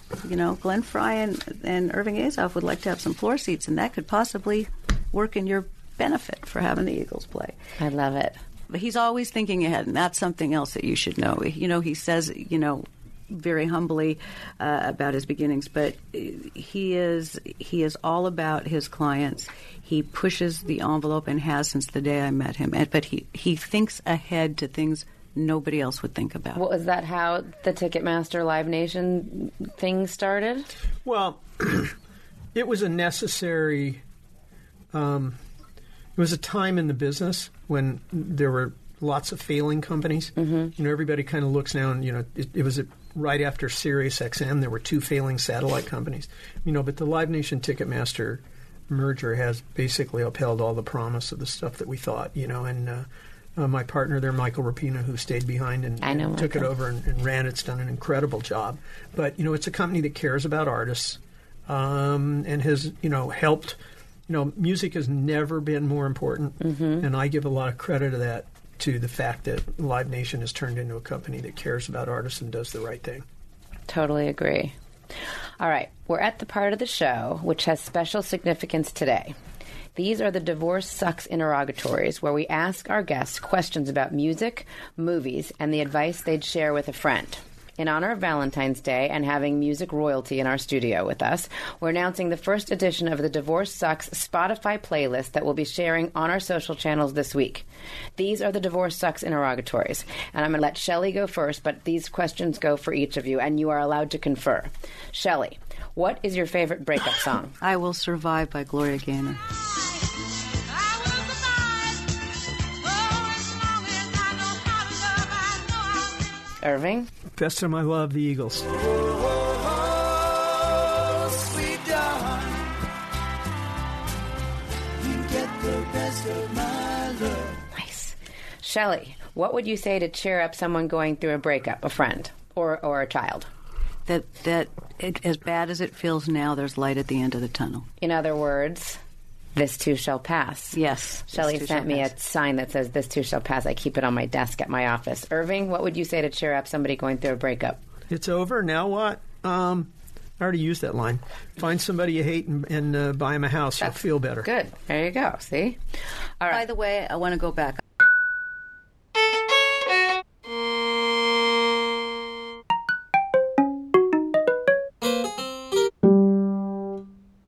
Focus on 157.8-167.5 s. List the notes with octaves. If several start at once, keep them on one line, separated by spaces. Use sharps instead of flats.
F#6
A4
C#5
F#4
A#3 C6
A#5
F#6
G5
C5
C#4
F#4
D#4
D#5
B4
C#5
A#3 B4 C5
G#4
C4
G4 A#4
G3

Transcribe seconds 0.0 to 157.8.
you know, Glenn Frey and, and Irving Azoff would like to have some floor seats, and that could possibly work in your benefit for having the Eagles play." I love it. But he's always thinking ahead, and that's something else that you should know. You know, he says, you know, very humbly uh, about his beginnings, but he is he is all about his clients. He pushes the envelope and has since the day I met him. And, but he he thinks ahead to things nobody else would think about. What was that? How the Ticketmaster Live Nation thing started? Well, it was a necessary. Um, it was a time in the business when there were lots of failing companies. Mm-hmm. You know, everybody kind of looks now, and you know, it, it was right after Sirius XM. There were two failing satellite companies. You know, but the Live Nation Ticketmaster merger has basically upheld all the promise of the stuff that we thought. You know, and. Uh, uh, my partner there, Michael Rapino, who stayed behind and, and took it over and, and ran. It's done an incredible job. But you know, it's a company that cares about artists um, and has you know helped. You know, music has never been more important, Mm-hmm. and I give a lot of credit to that to the fact that Live Nation has turned into a company that cares about artists and does the right thing. Totally agree. All right, we're at the part of the show which has special significance today. These are the Divorce Sucks interrogatories, where we ask our guests questions about music, movies, and the advice they'd share with a friend. In honor of Valentine's Day and having music royalty in our studio with us, we're announcing the first edition of the Divorce Sucks Spotify playlist that we'll be sharing on our social channels this week. These are the Divorce Sucks interrogatories, and I'm going to let Shelley go first, but these questions go for each of you, and you are allowed to confer. Shelley, what is your favorite breakup song? I Will Survive by Gloria Gaynor. Irving? Best of my love, the Eagles. Nice. Shelley, what would you say to cheer up someone going through a breakup, a friend or, or a child? That that it, as bad as it feels now, there's light at the end of the tunnel. In other words, this too shall pass. Yes, Shelley sent shall me a sign that says, This too shall pass. I keep it on my desk at my office. Irving, what would you say to cheer up somebody going through a breakup? It's over. Now what? Um, I already used that line. Find somebody you hate and, and uh, buy them a house. You'll feel better. Good. There you go. See? All By the way, I want to go back.